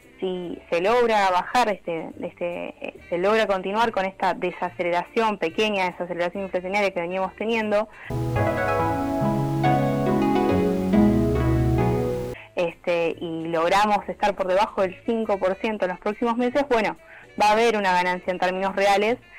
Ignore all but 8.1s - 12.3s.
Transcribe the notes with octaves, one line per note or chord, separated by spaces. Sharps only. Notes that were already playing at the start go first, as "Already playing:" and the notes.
Already playing: C#2 B2 B3 E4 G#4
G#2 G#3 B3 E4 G#4 C#5
B4 E5
C#5 F#5
E5 G#5
E2 E3 C#4 E4
C#3 G#3 E4
C#3 G#3 B3 E4 C#5 F#5
C#3 G#3 E4 F#4
G#4
F#4 B4
F#2 F#3 C#4 G#4
C#2 B2 G#3 E4
C#2 B2 G#3 E4 F#4
B2 F#3 B3 G#4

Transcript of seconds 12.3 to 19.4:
este, y logramos estar por debajo del 5% en los próximos meses, bueno, va a haber una ganancia en términos reales,